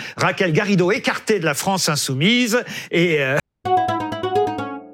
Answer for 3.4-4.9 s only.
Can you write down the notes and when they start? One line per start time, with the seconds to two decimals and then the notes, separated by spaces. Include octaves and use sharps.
3.65 F#4
3.77 E4
3.88 E4
4.00 D#4
4.12 E4
4.23 F#4
4.35 G#4
4.47 D#4
4.58 C#4